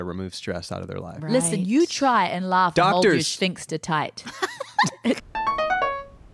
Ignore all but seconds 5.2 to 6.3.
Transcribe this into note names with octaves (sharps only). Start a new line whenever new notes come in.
A5
C#6
D#5
F#5
C#5